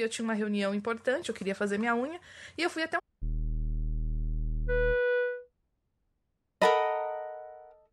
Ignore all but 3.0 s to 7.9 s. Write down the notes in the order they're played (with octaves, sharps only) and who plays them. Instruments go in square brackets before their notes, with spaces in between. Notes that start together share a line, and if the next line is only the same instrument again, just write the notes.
[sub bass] D#1
[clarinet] B4
[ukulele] A4 D#5 [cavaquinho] A#4 F#5 B5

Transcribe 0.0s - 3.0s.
eu tinha uma reunião importante, eu queria fazer minha unha, e eu fui até